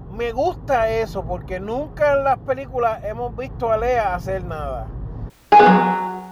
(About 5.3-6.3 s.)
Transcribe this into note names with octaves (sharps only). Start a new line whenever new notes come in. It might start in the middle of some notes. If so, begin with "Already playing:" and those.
G#4
B3
F#3